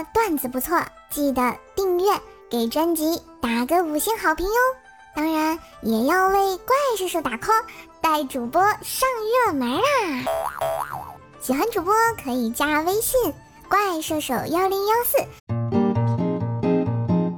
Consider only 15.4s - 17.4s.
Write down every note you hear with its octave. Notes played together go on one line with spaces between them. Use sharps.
A#2
G3 A#3 D4 G4
A#2
F3 C4 D#4 G#4
A#2
F3 C4 D#4 G#4
A#2
F3 C4 D#4 G#4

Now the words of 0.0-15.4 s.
段子不错，记得订阅。给专辑打个五星好评哟！当然也要为怪叔叔打 call，带主播上热门啊！喜欢主播可以加微信怪兽手幺零幺四，